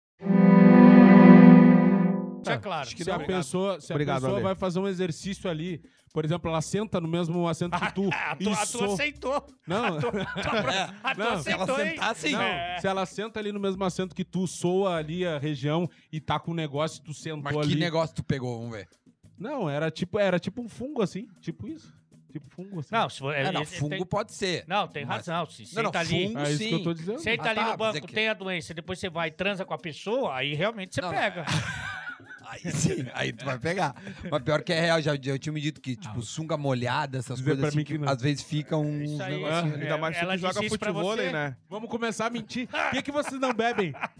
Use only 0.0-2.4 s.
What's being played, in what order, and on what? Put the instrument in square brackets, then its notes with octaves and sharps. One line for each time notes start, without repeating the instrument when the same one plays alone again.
[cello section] F3 G3 B3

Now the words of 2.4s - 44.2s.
deixar claro. acho que Se a pessoa, se a Obrigado, pessoa Ale. vai fazer um exercício ali, por exemplo, ela senta no mesmo assento que tu. a, tua, a so- aceitou. Não, A tua, a tua Não, se ela aceitou, hein? sentar assim, não. É. Se ela senta ali no mesmo assento que tu, soa ali a região e tá com o negócio, tu sentou Mas ali. que negócio tu pegou? Vamos ver. Não, era tipo, era tipo um fungo assim, tipo isso. Tipo fungo assim. Não, se for, É, não, ele- fungo tem- pode ser. Não, tem Mas- razão. Se Não, não, senta ali, fungo é isso sim. que eu tô dizendo. senta Ah, ali tá, no mas banco, é que- tem a doença, depois você vai e transa com a pessoa, aí realmente você Não, não. pega. Aí sim, aí tu vai pegar. Mas pior que é real, já, já tinha me dito que, tipo, sunga molhada, essas Dizer coisas assim, que, que não. às vezes ficam uns Isso aí, negocinhos. é, Ainda mais se joga futebol, você. né? Vamos começar a mentir. Por que, que vocês não bebem?